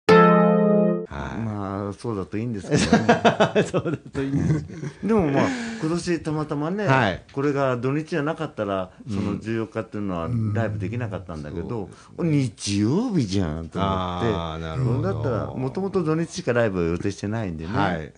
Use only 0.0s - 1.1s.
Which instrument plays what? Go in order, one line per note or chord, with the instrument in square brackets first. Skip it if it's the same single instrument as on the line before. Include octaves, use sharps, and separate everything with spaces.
[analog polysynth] F3 G#3 D#5 [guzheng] A4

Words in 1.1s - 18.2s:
はまあそうだといいんですけど。そうだといいんですけど。でもまあ 今年たまたまね、はいこれが土日じゃなかったらその14日っていうのはライブできなかったんだけど、日曜日じゃんと思って。あーなるほど。だったらもともと土日しかライブを予定してないんでね、はい。